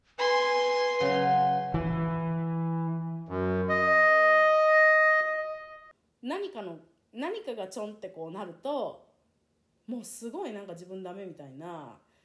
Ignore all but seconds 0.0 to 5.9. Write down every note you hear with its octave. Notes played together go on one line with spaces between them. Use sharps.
B4 G#5 C6
C#3 F#3
E3
F#2
D#5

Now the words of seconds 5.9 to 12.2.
何かの何かがちょんってこうなるともうすごいなんか自分ダメみたいな